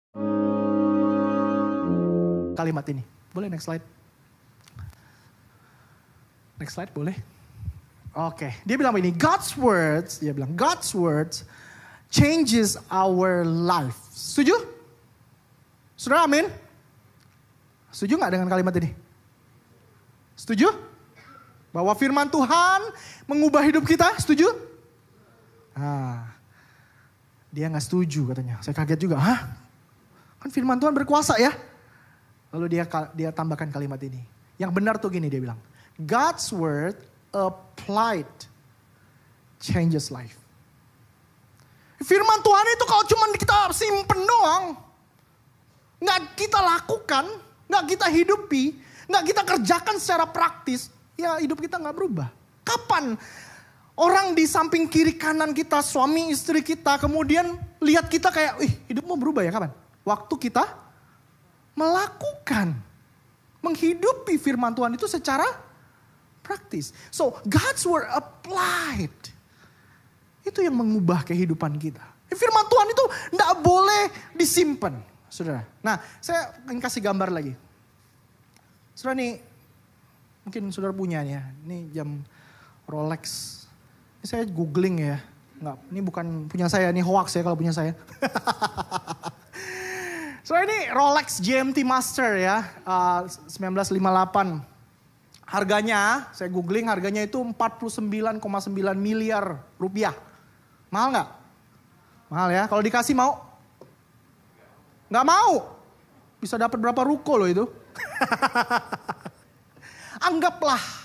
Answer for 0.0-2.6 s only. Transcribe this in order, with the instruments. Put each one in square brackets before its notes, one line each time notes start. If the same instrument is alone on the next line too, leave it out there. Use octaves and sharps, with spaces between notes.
[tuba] G#2 [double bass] C#4 D#4
[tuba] F2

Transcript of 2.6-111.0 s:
kalimat ini? Boleh next slide. Next slide boleh. Oke, dia bilang begini, God's words, dia bilang God's words changes our life. Setuju? Saudara amin? Setuju nggak dengan kalimat ini? Setuju? Bahwa firman Tuhan mengubah hidup kita, setuju? Nah, dia nggak setuju katanya. Saya kaget juga, hah? Kan firman Tuhan berkuasa ya? Lalu dia dia tambahkan kalimat ini. Yang benar tuh gini dia bilang, God's word applied changes life. Firman Tuhan itu kalau cuma kita simpen doang, nggak kita lakukan, nggak kita hidupi, nggak kita kerjakan secara praktis, ya hidup kita nggak berubah. Kapan orang di samping kiri kanan kita, suami istri kita, kemudian lihat kita kayak, ih hidupmu berubah ya kapan? Waktu kita melakukan, menghidupi firman Tuhan itu secara praktis. So God's word applied. Itu yang mengubah kehidupan kita. Firman Tuhan itu tidak boleh disimpan. Saudara. Nah saya ingin kasih gambar lagi. Saudara nih mungkin saudara punya ya. Ini jam Rolex. Ini saya googling ya. Enggak, ini bukan punya saya, ini hoax ya kalau punya saya. so ini Rolex GMT Master ya, uh, 1958. Harganya, saya googling harganya itu 49,9 miliar rupiah. Mahal nggak? Mahal ya. Kalau dikasih mau? Nggak mau. Bisa dapat berapa ruko loh itu. Anggaplah